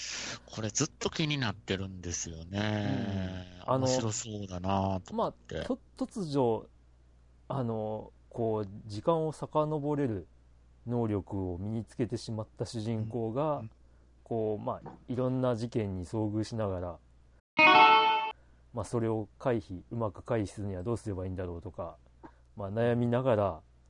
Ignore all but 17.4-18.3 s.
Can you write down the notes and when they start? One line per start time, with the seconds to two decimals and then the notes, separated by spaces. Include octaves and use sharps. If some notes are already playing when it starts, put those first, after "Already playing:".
17.59 D#4
17.67 F#4
17.75 A4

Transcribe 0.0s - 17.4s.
これずっと気になってるんですよね。うんあの面白そうだなとまあ、思って。と突如、あの、こう、時間を遡れる能力を身につけてしまった主人公が、こう、まあ、いろんな事件に遭遇しながら、